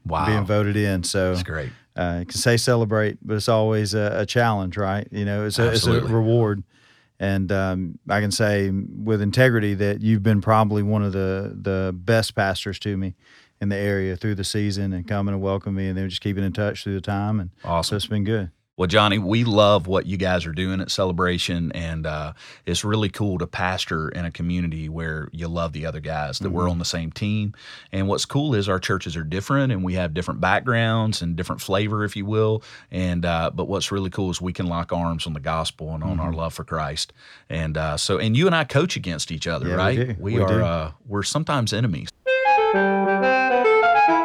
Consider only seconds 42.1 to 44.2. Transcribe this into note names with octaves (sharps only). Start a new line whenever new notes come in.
C5
G#5
A4
G3
G3
C4
B3
A4
F5
G#5
E4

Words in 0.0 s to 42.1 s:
Wow. Being voted in. So That's great. Uh, you can say celebrate, but it's always a, a challenge, right? You know, it's a, it's a reward. And um, I can say with integrity that you've been probably one of the the best pastors to me in the area through the season and coming and welcoming me, and then just keeping in touch through the time. And so Awesome. it's been good. Well, Johnny, we love what you guys are doing at Celebration, and uh, it's really cool to pastor in a community where you love the other guys, that we're on the same team. And what's cool is our churches are different, and we have different backgrounds and different flavor, if you will. And uh, but what's really cool is we can lock arms on the gospel and on our love for Christ. And uh, so, and you and I coach against each other, Yeah, we right? do. We, We are. Uh, we're sometimes enemies.